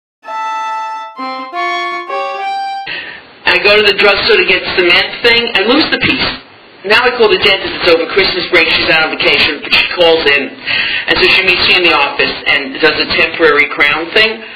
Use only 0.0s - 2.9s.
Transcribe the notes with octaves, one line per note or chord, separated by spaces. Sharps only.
E5 A5
C4 C6
F4 C#6
G4 C#5
G5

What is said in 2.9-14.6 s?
I go to the drugstore to get cement thing. I lose the piece. Now I call the dentist. It's over Christmas break. She's out on vacation, but she calls in, and so she meets me in the office and does a temporary crown thing.